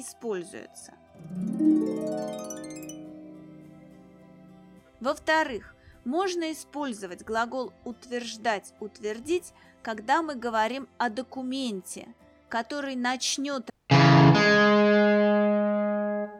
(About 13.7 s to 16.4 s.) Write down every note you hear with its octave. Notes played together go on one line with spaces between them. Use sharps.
C#3 E3
G#3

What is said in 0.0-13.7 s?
используется. Во-вторых, можно использовать глагол «утверждать», «утвердить», когда мы говорим о документе, который начнет